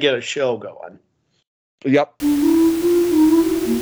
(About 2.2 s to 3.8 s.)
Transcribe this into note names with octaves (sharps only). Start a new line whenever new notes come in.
D4
E4
F4
D#4
E4
F#4
A#3